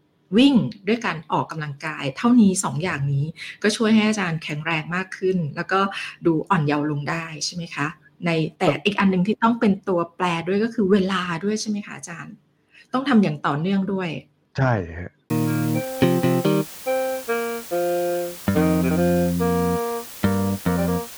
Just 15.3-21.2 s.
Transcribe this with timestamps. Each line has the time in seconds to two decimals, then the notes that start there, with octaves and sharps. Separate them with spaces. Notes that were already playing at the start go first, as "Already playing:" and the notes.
Already playing: A#2 D#3
15.46 A#3
15.75 C4
16.02 C3 F3
16.23 C3 F3
16.45 D#3 G3
16.87 C4
17.29 A#3
17.72 F3
18.48 G2
18.55 F2 D#3
18.83 C3
18.90 D#3
18.97 F3
19.40 A#3
20.24 G2 A#3
20.66 F2 A#3
20.77 G3
20.88 A#3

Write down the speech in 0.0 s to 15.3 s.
วิ่ง ด้วยการออกกำลังกาย เท่านี้ 2ออย่างนี้ ก็ช่วยให้อาจารย์แข็งแรงมากขึ้น แล้วก็ดูอ่อนเยาว์ลงได้ใช่ไหมคะในแต่อีกอันหนึ่งที่ต้องเป็นตัวแปรด้วยก็คือเวลาด้วยใช่ไหมคะอาจารย์ต้องทำอย่างต่อเนื่องด้วยใช่ฮะ